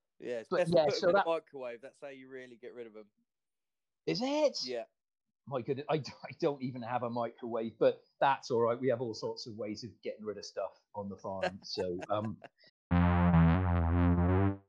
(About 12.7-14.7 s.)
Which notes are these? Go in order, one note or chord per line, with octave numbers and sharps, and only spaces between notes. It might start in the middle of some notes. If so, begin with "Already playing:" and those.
F2
E2
F#2
F2
E2
F2
F2
F#2
G2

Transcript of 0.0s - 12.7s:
Yeah, it's But yeah, so that- the microwave. That's how you really get rid of them. is it? Yeah, My goodness, I, I don't even have a microwave, but that's all right. We have all sorts of ways of getting rid of stuff on the farm, so um,